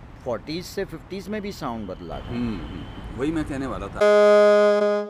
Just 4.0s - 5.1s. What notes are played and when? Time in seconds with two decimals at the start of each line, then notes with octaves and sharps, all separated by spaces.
4.01 G#3
4.81 G#3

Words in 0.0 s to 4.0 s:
फोर्टीज़ से फिफ्टीज़ में भी साउंड बदला था हम्म, हम्म। वही मैं कहने वाला था